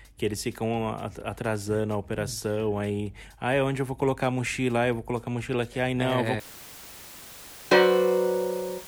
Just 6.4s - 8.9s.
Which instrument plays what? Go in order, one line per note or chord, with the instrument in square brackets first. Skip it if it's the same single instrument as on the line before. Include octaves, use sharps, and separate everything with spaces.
[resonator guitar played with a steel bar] F#3 F#4 B4 C5 D5